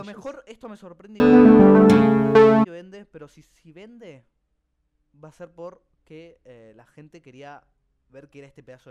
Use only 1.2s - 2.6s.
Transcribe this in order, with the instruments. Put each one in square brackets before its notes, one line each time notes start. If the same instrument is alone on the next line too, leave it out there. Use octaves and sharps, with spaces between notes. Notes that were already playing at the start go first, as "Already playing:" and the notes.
Already playing: [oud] D2 D3 [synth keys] B3
[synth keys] B3
A3
G3
A3
[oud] C#3
[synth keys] A3